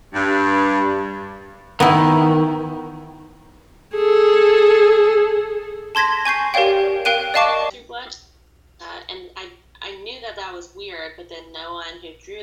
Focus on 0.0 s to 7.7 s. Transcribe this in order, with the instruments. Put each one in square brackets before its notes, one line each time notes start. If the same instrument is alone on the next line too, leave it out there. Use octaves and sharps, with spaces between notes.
[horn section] G2
[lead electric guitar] D#3 [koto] B3 E4
[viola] G#4 A4
[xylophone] A5 C6 G#6 A#6 B6
G#5 C#6 G6 C7
G4 A#4 C#5 D5 F5 G5
A#4 F5 G5 F#6 D#7
D5 D#5 F5 A5 C#6 D6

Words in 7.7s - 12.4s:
through blood. Uh, and I, I knew that that was weird, but then no one who drew